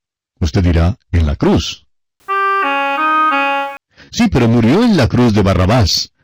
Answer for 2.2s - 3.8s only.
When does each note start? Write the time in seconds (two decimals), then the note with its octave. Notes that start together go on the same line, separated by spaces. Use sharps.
2.29 G4
2.64 C#4
2.98 D#4
3.31 C#4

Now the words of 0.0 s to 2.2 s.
Usted dirá, en la cruz.